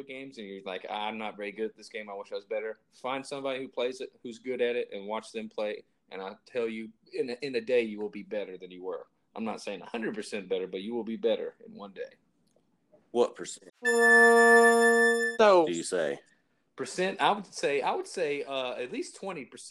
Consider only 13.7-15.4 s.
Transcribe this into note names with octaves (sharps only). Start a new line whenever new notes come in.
A#3 A6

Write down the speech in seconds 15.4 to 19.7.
So- do you say? Percent, I would say, I would say uh, at least 20%.